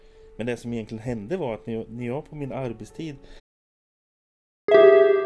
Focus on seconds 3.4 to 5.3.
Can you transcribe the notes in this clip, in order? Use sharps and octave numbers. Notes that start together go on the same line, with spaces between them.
G4 G#4 E5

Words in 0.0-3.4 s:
Men det som egentligen hände var att när jag, på min arbetstid